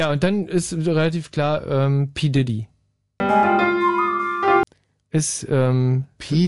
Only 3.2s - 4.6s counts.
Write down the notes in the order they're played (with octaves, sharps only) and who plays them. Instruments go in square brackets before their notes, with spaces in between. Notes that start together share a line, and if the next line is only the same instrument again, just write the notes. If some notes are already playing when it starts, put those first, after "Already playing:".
Already playing: [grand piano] G3 B3
[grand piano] G#3 [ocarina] G#5
[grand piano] F4 [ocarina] G5
[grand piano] F4
[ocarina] C6
B5
D#6
D6
D6
[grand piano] G4
F4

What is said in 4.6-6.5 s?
Ist, ähm, P.